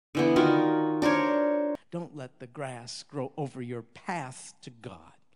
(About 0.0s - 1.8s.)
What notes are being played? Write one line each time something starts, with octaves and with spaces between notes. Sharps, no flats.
D3 E3 B3
D#3 F4 F#4 A#4
D4 A#4 C5 C#5